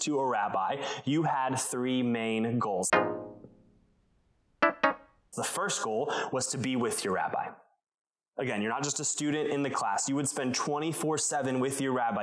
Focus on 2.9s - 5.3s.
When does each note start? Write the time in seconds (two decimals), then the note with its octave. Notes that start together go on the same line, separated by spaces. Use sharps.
2.93 A#1 G#2 F3 G#3 B3 D#4 F4
4.62 D4 E4
4.83 C#4 D#4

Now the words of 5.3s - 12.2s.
The first goal was to be with your rabbi. Again, you're not just a student in the class. You would spend 24 7 with your rabbi.